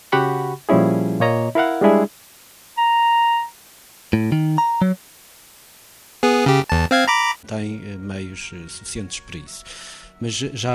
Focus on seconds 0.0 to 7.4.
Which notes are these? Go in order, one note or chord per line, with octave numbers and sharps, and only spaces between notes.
C#3 F#4 G4 F#5 B5 C#6
A#2 F3 G3 C#4 E4 G#4
A#2 A#3 C#5 D#5 A#5
E4 A#4 F5 F#5
G3 G#3 D4 E4 G#4
A#5
A2
D#3
A#5
F#3
B3 G#4
C#3 G4
E2 A5
C4 F5 G#6
A#5 B5 D6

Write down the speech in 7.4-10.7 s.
tem eh, meios eh, suficientes para isso. Mas já